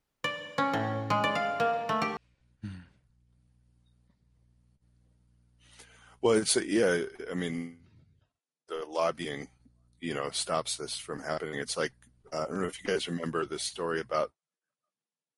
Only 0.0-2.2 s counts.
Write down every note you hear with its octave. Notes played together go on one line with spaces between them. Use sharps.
D5
C#4
A2
G#3
D5
F5
A#3
A3
G4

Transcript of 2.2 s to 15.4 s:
Hmm. Well, it's yeah. I mean, the lobbying, you know, stops this from happening. It's like uh, I don't know if you guys remember this story about